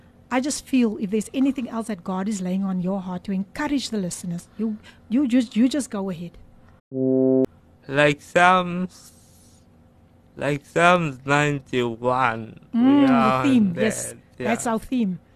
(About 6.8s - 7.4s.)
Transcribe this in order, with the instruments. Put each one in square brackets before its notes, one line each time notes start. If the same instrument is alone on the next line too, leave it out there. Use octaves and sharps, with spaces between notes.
[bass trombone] C3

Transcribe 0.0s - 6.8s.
I just feel if there's anything else that God is laying on your heart to encourage the listeners, you you just you just go ahead.